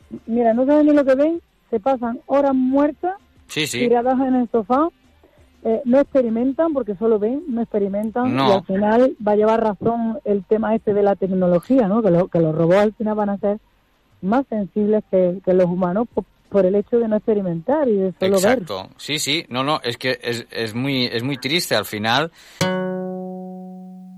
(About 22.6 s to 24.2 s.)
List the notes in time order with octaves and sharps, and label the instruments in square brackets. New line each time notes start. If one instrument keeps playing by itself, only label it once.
[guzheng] F#3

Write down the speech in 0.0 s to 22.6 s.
Mira, no saben ni lo que ven, se pasan horas muertas Sí, sí. tiradas en el sofá, eh, no experimentan porque solo ven, no experimentan No. y al final va a llevar razón el tema este de la tecnología, ¿no? Que, lo- que los robots al final van a ser más sensibles que, que los humanos por, por el hecho de no experimentar y de solo ver. Exacto. Sí, sí. No, no, es que es, es muy es muy triste al final.